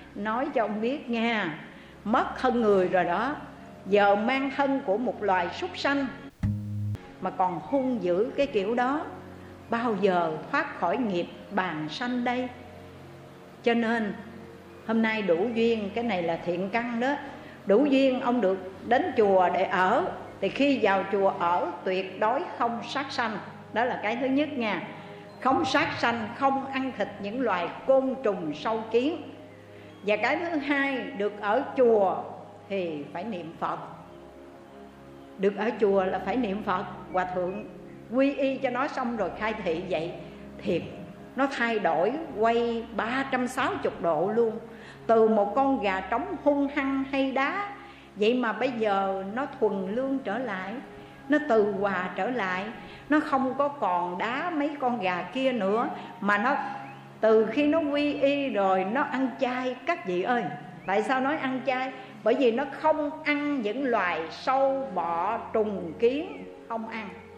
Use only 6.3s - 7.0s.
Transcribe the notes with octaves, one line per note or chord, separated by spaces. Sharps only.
G#2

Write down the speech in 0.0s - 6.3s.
nói cho ông biết nha, mất thân người rồi đó, giờ mang thân của một loài súc sanh